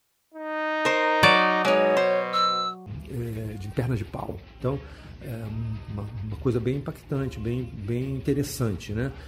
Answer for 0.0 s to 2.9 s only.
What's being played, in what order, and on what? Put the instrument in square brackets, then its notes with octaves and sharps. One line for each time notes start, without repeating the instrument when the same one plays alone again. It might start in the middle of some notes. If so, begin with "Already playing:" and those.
[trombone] D#4
[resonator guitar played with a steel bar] A#4 C5
[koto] F#3 D5
[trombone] B2 [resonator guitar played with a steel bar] G#3 D#4 [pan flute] C#5
[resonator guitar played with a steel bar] C5
[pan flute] E6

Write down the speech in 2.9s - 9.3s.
é, de pernas de pau. Então, é uma, uma, coisa bem impactante, bem, bem interessante. Né?